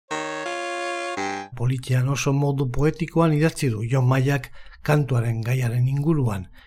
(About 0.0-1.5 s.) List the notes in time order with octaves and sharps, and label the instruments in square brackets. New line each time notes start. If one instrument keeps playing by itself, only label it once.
[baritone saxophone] D#3 [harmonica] C#5
[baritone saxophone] F4
[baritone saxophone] G2 [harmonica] G5 G#5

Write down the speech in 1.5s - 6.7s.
politian oso modu poetikoan idatzi du Jon Maiak kantuaren gaiaren inguruan.